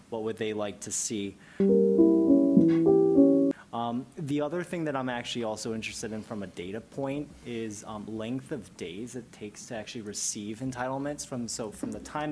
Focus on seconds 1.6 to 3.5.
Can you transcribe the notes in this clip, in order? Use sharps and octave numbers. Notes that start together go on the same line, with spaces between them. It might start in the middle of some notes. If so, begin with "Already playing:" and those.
Already playing: G3
A#4
E4
C#4
E3
G4
C#4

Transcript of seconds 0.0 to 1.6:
what would they like to see?